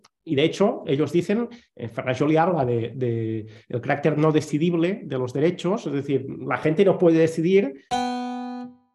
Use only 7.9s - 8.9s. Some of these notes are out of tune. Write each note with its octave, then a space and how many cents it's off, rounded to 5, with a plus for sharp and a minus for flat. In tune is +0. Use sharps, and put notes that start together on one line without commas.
B3 +0 G5 +0